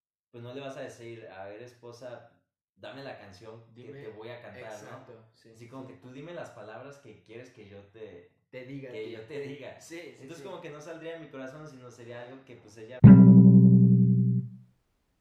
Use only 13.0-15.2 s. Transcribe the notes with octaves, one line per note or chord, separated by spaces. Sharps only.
B2 F#3 G3 C4